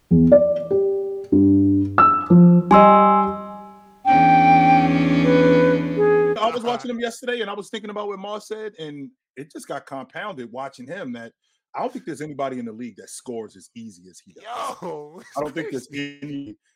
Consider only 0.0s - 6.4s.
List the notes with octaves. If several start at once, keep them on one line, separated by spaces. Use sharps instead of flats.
E2
D5
G4
G2
E6
F3
G3 D#5 G#5 C6 E6
E2 C#4 D4 G5
B4
G#4